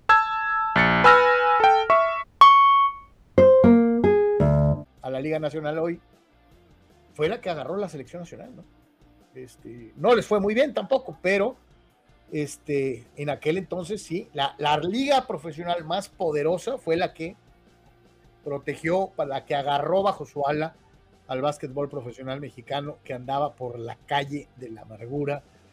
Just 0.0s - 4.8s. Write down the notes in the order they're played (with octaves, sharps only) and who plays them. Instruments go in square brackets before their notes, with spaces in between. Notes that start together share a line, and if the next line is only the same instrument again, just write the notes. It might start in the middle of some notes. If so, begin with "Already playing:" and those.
[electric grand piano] A5 E6 G#6
A#1 A6 C#7
B4 G#5 E6 F6 A#6
A4 G5
E5 C#6
[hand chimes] C#6
[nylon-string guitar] C5
A#3
G#4
D2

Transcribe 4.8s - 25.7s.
a la Liga Nacional hoy, fue la que agarró la selección nacional, ¿no? Este, no les fue muy bien tampoco, pero este, en aquel entonces sí, la, la liga profesional más poderosa fue la que protegió, la que agarró bajo su ala al básquetbol profesional mexicano que andaba por la calle de la amargura